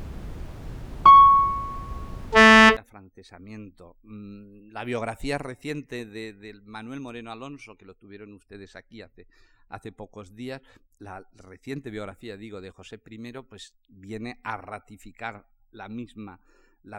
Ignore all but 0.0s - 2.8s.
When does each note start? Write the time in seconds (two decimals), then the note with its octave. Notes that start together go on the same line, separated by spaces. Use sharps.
1.05 C#6
2.34 A3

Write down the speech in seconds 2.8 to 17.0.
afrancesamiento. Mm, la biografía reciente de, Manuel Moreno Alonso, que lo tuvieron ustedes aquí hace, pocos días, la reciente biografía, digo, de José I, pues viene a ratificar la misma, la